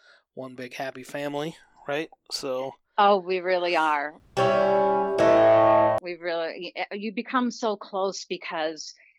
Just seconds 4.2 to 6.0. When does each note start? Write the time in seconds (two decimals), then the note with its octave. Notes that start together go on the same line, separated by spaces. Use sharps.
4.37 G3 C#4 E4
5.18 A2 E3 A3 D#5